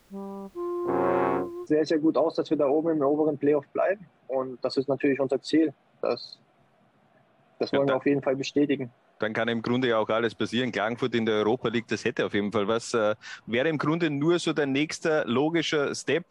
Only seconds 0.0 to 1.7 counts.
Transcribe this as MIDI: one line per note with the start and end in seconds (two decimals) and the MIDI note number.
0.10 0.46 55
0.54 1.62 65
0.85 1.39 42
0.85 1.39 48
0.85 1.39 61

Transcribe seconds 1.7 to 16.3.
sehr, sehr gut aus, dass wir da oben im oberen Playoff bleiben. Und das ist natürlich unser Ziel. Das, das wollen ja, wir auf jeden Fall bestätigen dann kann im Grunde ja auch alles passieren. Klagenfurt in der Europa League, das hätte auf jeden Fall was. Äh, wäre im Grunde nur so dein nächster logischer Step.